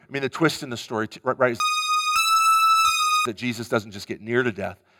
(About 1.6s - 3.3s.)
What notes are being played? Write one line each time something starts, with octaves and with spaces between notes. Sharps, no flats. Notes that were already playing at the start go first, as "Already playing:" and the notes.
Already playing: D#6
E6
E6
D#6